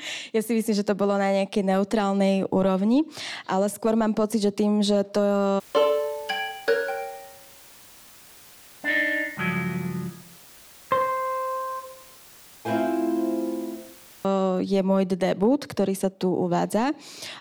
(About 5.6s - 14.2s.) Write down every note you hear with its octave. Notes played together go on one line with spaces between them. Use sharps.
A4 D5 C6
G5 G#6 F#7
A#4 C#5 F#6 G#6
G5
D4 D#4
C#2 G2 F3 F#3
C5
A3 C4 E4 F4 C5 G#5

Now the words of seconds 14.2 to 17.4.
je môj debut, ktorý sa tu uvádza,